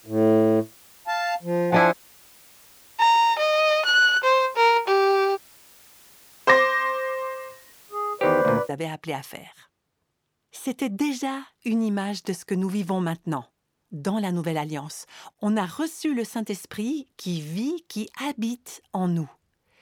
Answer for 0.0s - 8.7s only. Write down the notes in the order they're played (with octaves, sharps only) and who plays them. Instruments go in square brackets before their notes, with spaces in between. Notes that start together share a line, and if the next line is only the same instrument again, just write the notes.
[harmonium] A2
F5 A5
F3
[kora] F3 D4 E4 [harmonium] C5 F#5 G#5
[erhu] A#5
D#5
F#6
C5
A#4
G4
[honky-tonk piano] C5 C6 D6 A#6
[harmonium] G#4
[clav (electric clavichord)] E2 D#3 G4 [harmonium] B4 D5 [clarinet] C5
[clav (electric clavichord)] D2 A#2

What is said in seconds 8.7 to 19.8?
avait appelés à faire. C'était déjà une image de ce que nous vivons maintenant, dans la Nouvelle Alliance. On a reçu le Saint-Esprit qui vit, qui habite en nous